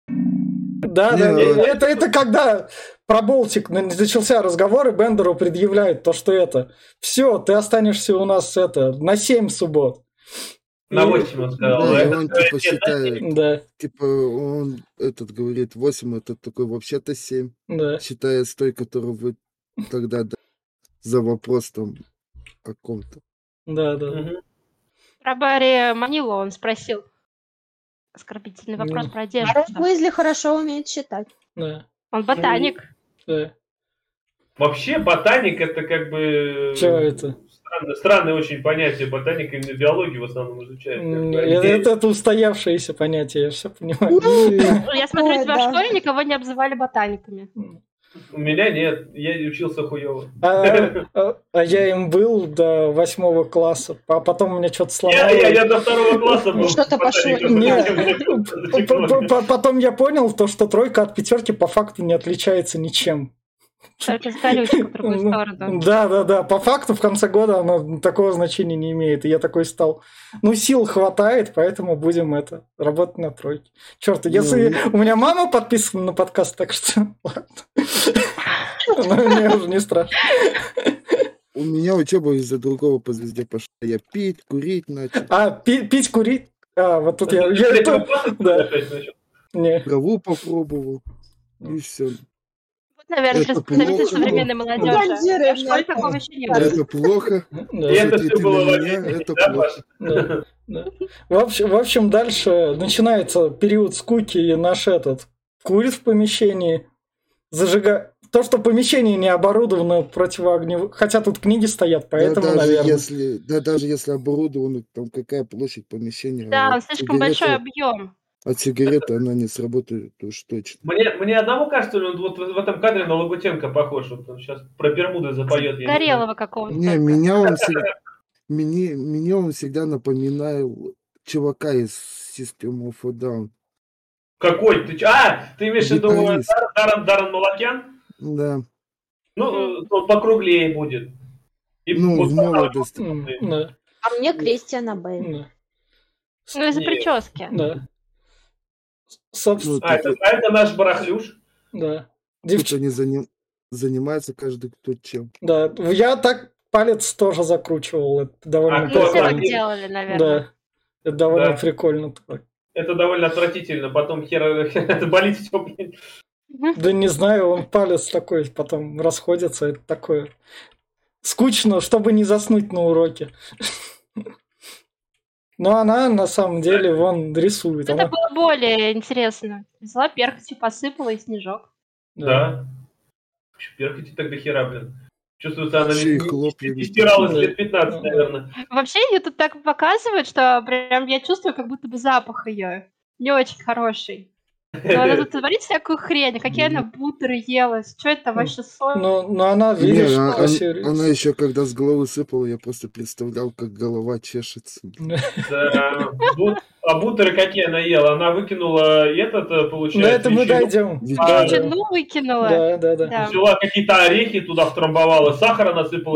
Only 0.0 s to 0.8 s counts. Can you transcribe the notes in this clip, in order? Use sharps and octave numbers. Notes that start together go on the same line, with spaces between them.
D#3 F#3 A#3 B3 C#4